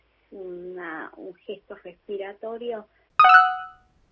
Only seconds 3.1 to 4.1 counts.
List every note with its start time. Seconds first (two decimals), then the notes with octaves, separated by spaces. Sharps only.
3.19 D#6
3.24 F#5
3.29 E6
3.34 F#6